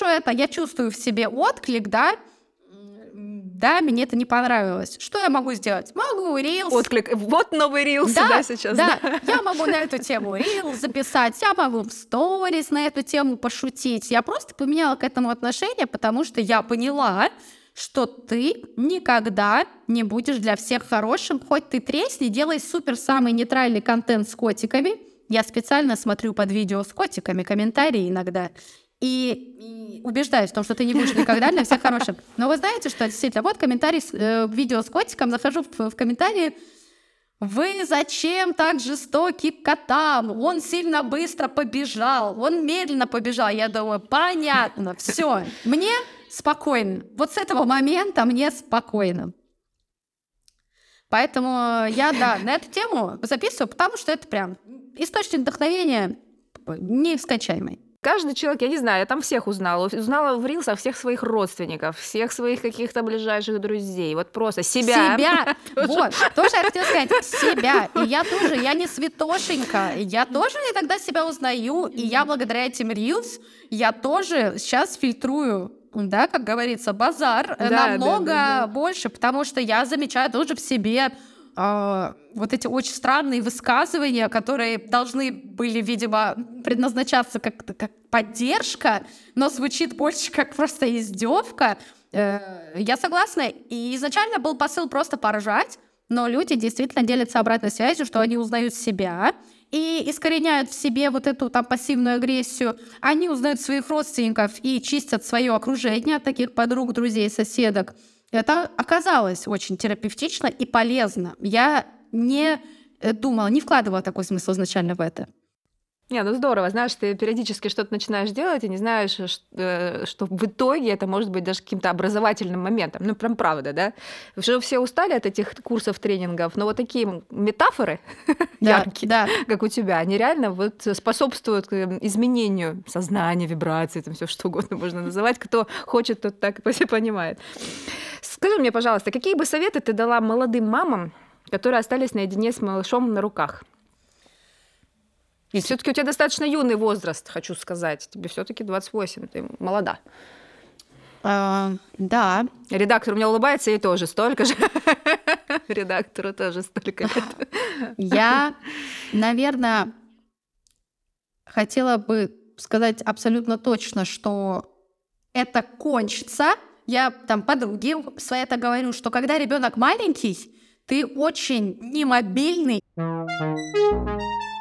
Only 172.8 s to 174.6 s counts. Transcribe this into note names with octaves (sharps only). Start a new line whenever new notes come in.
E3
F5
D#3
B6
G#4
B1
G#3
A#5
A5